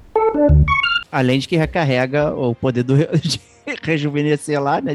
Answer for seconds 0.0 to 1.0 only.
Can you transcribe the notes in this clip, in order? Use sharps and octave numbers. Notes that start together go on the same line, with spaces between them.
A4
D4
D2
C#6
F6